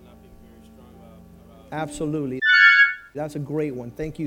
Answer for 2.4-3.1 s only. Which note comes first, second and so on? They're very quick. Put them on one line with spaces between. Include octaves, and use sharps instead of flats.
A6 F#6 C#7 F6 G#6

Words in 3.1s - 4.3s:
That's a great one. Thank you,